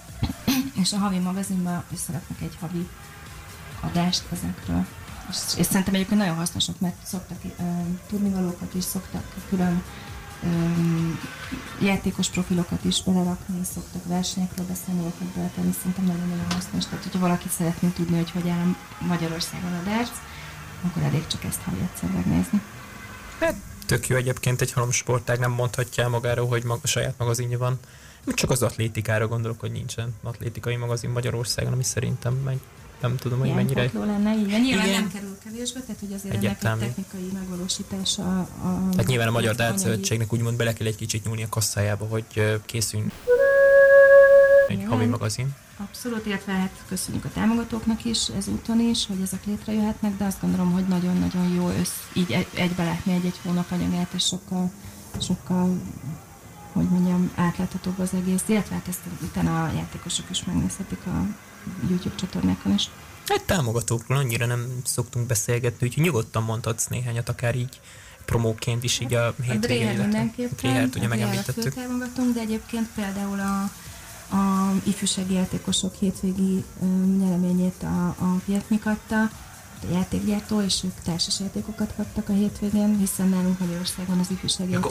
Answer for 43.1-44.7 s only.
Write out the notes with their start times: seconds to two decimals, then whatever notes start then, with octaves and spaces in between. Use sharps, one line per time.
43.28 B4
43.37 C#5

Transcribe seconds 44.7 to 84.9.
egy havi magazin. Abszolút, illetve hát köszönjük a támogatóknak is ezúton is, hogy ezek létrejöhetnek, de azt gondolom, hogy nagyon-nagyon jó össz, így egy, egybe látni egy-egy hónap anyagát, és sokkal, sokkal hogy mondjam, átláthatóbb az egész, illetve hát ezt utána a játékosok is megnézhetik a YouTube csatornákon is. Hát támogatókról annyira nem szoktunk beszélgetni, úgyhogy nyugodtan mondhatsz néhányat, akár így promóként is így a A hétvégén. Dreher illetve- mindenképpen, A ugye a Dreher a megemlítettük. főtámogatónk, de egyébként például a, a ifjúsági játékosok hétvégi nyereményét a, a Vietmik adta, a játékgyártó, és ők társas játékokat kaptak a hétvégén, hiszen nálunk Magyarországon az ifjúsági Akkor